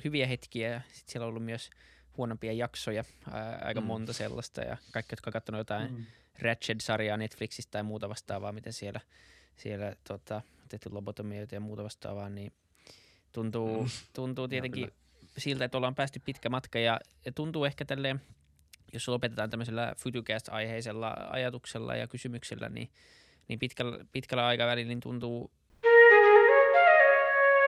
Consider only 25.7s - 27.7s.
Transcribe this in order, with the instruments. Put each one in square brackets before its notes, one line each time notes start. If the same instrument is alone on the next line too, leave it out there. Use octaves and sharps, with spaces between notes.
[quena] A#4
G#4
G#4
A#4
C#5
F5
D#5
C#5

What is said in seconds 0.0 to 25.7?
hyviä hetkiä ja sitten siellä on ollut myös huonompia jaksoja, ää, aika mm. monta sellaista ja kaikki, jotka ovat katsoneet jotain mm. Ratched-sarjaa Netflixistä tai muuta vastaavaa, miten siellä, siellä tota, tehty lobotomioita ja muuta vastaavaa, niin tuntuu, mm. tuntuu tietenkin siltä, että ollaan päästy pitkä matka ja, ja tuntuu ehkä tälleen, jos lopetetaan tämmöisellä Futucast-aiheisella ajatuksella ja kysymyksellä, niin, niin pitkällä, pitkällä aikavälillä niin tuntuu